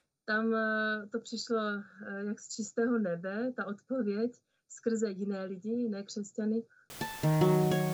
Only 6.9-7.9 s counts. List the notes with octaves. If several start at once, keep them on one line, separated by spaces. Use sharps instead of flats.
A5
D#3
F#3
C#5